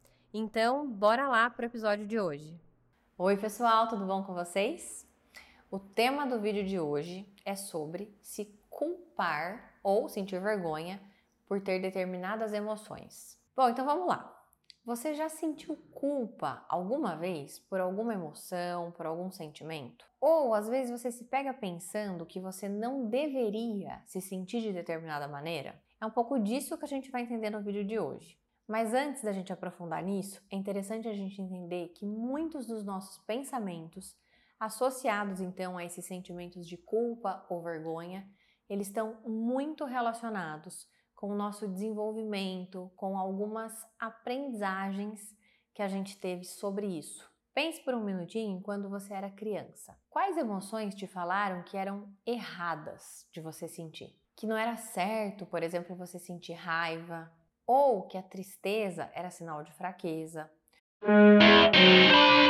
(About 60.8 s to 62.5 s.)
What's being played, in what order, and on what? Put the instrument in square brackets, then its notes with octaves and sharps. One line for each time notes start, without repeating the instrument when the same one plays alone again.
[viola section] G#3
[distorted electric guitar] E2
[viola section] F#3 [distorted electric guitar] C4 D#4
[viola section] D4 [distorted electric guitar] C5 B5